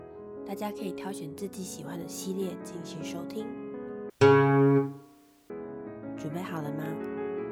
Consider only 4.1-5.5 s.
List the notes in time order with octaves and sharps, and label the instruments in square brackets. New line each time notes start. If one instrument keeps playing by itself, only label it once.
[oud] C#3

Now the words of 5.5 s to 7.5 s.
准备好了吗？